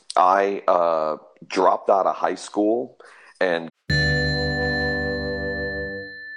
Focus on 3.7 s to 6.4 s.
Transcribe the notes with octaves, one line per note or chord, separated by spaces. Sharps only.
D2 G2 B3 A6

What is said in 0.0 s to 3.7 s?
I uh, dropped out of high school and